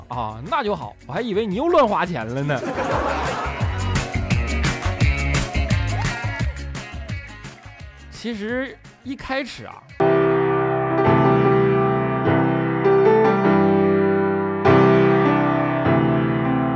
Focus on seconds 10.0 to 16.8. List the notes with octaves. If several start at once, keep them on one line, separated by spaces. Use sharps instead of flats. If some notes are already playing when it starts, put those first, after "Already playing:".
Already playing: C2 C3 E3 G3 G4
E4
G4
D2 C3 E3 A3 A4
G3 G4
G3 G4
C2 C3 E3
G3 G4
A3 A4
G3 G4
G2 E3
C2 C3 E3 G3 G4
D4
D2 C3 E3
C4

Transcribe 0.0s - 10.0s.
啊，那就好，我还以为你又乱花钱了呢。其实一开始啊，